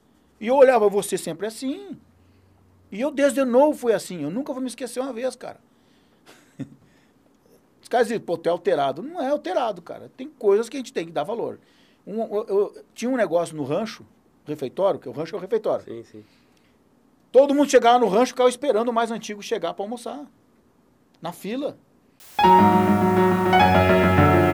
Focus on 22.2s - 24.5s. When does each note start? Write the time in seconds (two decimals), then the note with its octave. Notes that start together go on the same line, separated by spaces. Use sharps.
22.39 G#5
22.44 F#3 A#5
22.58 G#2
22.72 F#3
22.87 G#2
23.01 F#3
23.17 F#3
23.31 F#3
23.45 F#3
23.53 F#5
23.59 F#2 G#5
23.74 F#2
23.89 F#2
24.03 F#2
24.18 D3
24.33 F3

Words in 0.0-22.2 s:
E eu olhava, você sempre assim. E eu desde novo fui assim. Eu nunca vou me esquecer uma vez, cara. Os caras dizem, pô, tu é alterado. Não é alterado, cara. Tem coisas que a gente tem que dar valor. Um, eu, eu- tinha um negócio no rancho, refeitório, que o rancho é o refeitório. Sim, sim. Todo mundo chegava no rancho e ficava esperando o mais antigo chegar para almoçar. Na fila.